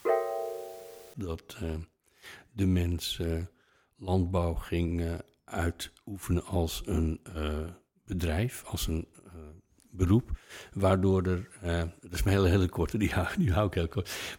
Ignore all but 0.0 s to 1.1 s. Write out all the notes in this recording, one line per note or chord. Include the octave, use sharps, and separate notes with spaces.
F#4 A4 A#4 C#5 E5 G5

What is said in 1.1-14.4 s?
dat uh, de mens uh, landbouw ging uh, uitoefenen als een bedrijf, als een beroep. Waardoor er, dat is mijn hele, hele korte, die hou, die hou ik heel kort.